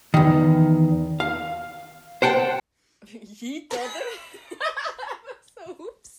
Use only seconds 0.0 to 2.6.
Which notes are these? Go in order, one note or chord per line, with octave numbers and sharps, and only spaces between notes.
E2 D#3
F5
C5 F#5 G5 A5